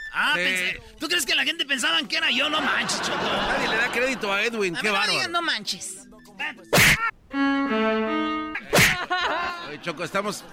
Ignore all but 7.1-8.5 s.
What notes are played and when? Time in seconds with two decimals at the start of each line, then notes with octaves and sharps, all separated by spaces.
7.32 C#4
7.68 A3
8.06 D#4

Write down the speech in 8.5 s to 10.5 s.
Oye, Choco, estamos...